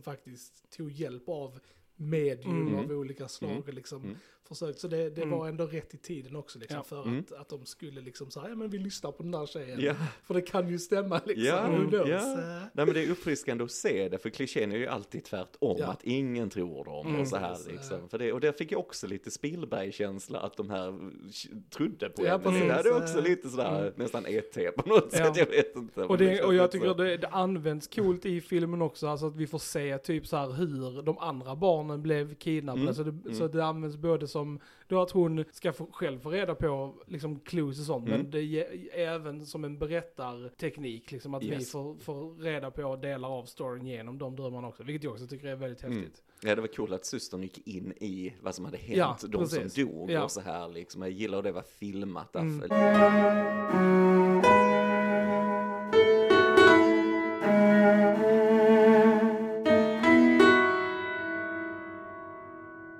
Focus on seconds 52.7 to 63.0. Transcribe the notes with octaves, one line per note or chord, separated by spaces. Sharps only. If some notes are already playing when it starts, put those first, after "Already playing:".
Already playing: G#3 C#5
D#5
F#3
G#3 B4
A3 A4
F#4
F#4
E4
G#3
A3
A3 D#4
B3 E4
F#4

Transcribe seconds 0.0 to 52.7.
faktiskt tog hjälp av medium Mm. av olika slag Mm. liksom Mm. försökt. Så det, det Mm. var ändå rätt i tiden också liksom Ja. för Mm. att, att de skulle liksom säga ja men vi lyssnar på den där tjejen. Ja. För det kan ju stämma liksom. Ja. Eh, Nej men det är uppfriskande att se det, för klichén är ju alltid tvärtom, Ja. att ingen tror dem Mm, och så här liksom. För det, och där fick jag också lite Spielberg-känsla att de här trodde på Ja, henne. precis. Det hade också lite sådär, Mm. nästan ET på något sätt, jag vet inte. Och, det, känns och jag tycker det, det används coolt i filmen också, alltså att vi får se typ så här hur de andra barnen barnen blev kidnappade. Mm, Så, det, mm. så det används både som, då att hon ska få, själv få reda på liksom clues och sånt. Mm. Men det är även som en berättarteknik. Liksom att vi Yes. får, får reda på delar av storyn genom de drömmarna också. Vilket jag också tycker är väldigt Mm. häftigt. Ja, det var kul att systern gick in i vad som hade hänt, Ja, de precis. som dog Ja. och så här liksom. Jag gillar att det var filmat, Mm.